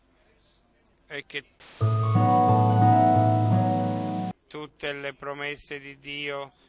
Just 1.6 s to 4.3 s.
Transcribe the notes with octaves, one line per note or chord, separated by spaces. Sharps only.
A2 D#6
C#6
F#3 B3 D#4
B5
A2 A5
F#5
F#3 B3 D#4
E5
A2
F#3 B3 D#4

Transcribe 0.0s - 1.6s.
e che